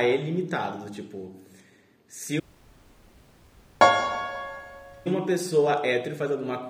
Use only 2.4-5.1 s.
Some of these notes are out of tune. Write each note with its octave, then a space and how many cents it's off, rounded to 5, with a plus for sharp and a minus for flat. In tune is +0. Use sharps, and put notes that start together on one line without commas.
C#5 +0 F5 +25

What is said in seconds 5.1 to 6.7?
uma pessoa hétero faz alguma